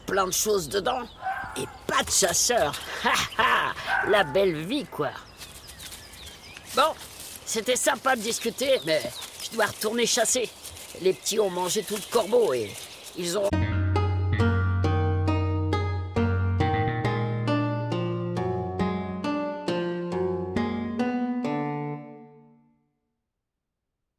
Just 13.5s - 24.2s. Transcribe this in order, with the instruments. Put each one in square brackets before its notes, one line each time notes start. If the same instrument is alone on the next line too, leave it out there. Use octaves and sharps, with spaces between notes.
[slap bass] F#2 [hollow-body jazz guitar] D#4
[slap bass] G#2
F#2
[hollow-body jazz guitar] G#4
[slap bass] G#2
[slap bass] F#2 [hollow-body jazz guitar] A#3
[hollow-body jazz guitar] D#3
D#4
G#4
[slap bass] F#2 [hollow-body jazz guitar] A#3
[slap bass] A#2 [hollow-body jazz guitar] D#3
[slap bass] G#2
A#2
[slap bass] A#2 [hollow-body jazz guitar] G#3
[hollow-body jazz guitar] D4
F3
F#2
[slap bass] F#3 [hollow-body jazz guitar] G#3
[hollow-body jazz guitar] D4
F3
F#2
[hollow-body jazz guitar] G#3 [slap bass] A#3
[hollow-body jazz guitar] B3
D3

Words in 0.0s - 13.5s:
plein de choses dedans. Et pas de chasseurs. Ha ha La belle vie, quoi. Bon, c'était sympa de discuter, mais je dois retourner chasser. Les petits ont mangé tout le corbeau et ils ont